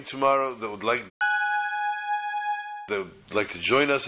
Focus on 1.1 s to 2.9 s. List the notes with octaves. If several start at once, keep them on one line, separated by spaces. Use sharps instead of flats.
G#5 F#6